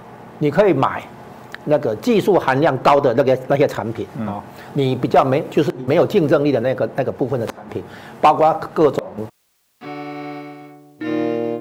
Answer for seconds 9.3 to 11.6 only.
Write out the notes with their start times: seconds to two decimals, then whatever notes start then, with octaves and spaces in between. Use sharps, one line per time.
9.81 D3 F#4
11.01 A#2 D#3 D#4 F4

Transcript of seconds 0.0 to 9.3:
你可以买那个技术含量高的那个那些产品啊，你比较没就是没有竞争力的那个那个部分的产品，包括各种